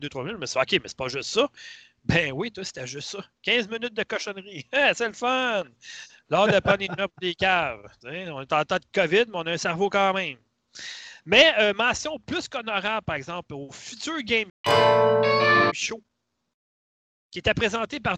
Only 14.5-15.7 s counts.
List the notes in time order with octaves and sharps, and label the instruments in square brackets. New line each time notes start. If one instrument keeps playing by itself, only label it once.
[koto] A#2 F3 A3 [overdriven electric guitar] B5
[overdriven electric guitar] C#5
F4 D5
G2 D3